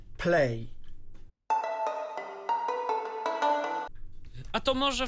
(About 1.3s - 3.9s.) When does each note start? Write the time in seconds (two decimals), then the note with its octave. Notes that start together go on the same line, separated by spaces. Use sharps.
1.50 A5
1.64 E5
1.87 D#5
2.17 G3
2.49 A#5
2.68 B4
2.89 A4
3.05 A3
3.26 E4
3.42 D4
3.64 E3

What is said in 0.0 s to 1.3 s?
play.